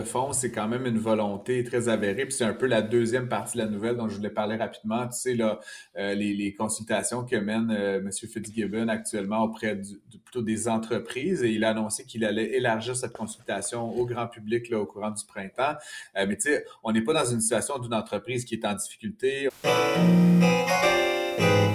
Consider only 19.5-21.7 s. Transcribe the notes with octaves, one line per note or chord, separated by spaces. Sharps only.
D3 B3 C#4 D4 E4 B4
A#1 D#3
B3 C4 G#5
C#5 F5 F#5 G#5 A#5 C6
C4 D4 F4 G4 C5 D5
A1 G#2 C4 G#4 B4 G5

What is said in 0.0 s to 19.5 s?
fond, c'est quand même une volonté très avérée. Puis c'est un peu la deuxième partie de la nouvelle dont je voulais parler rapidement. Tu sais, là, euh, les, les, consultations que mène euh, M. Fitzgibbon actuellement auprès du, plutôt des entreprises. Et il a annoncé qu'il allait élargir cette consultation au grand public là, au courant du printemps. mais tu sais, on n'est pas dans une situation d'une entreprise qui est en difficulté.